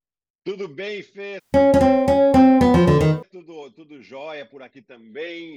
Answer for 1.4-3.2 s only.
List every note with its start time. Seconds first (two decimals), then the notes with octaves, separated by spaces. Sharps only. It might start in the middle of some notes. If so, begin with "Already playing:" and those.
1.54 C#4
1.74 C#4
1.81 C4
2.08 C#4
2.34 C4
2.61 B3
2.74 F3
2.87 D3
3.01 D#3